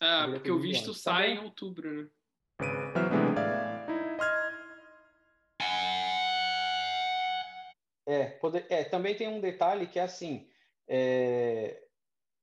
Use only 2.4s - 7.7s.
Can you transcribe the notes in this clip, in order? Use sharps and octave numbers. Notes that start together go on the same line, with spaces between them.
G#1 C#3 B4 D7 D#7
E3 F#3 B3 C5 E5 F6
C3 E3 G#3 A3 B3 D4
A2 D5 E5 F5 G#6
D#4 E4
D#5 C6 F6 G#6
F#5 G#5